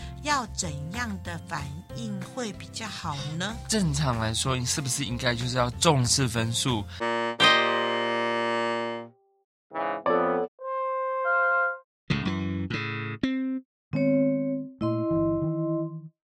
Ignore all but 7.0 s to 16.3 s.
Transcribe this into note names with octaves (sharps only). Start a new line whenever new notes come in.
A#2
A#2 G4 C5 D#5
G#2 C#3 E3
F2 B3 A4 C#5 D5
C5
F5
C#2 A2 C#3
F#2 E3
A2 C#3
C4
D#3 G#3 B3 C4 C#5
A#2 A3 E4 D#5 C6
G1 C#2 E3
D#3 E3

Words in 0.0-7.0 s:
要怎样的反应会比较好呢？正常来说，是不是应该就是要重视分数，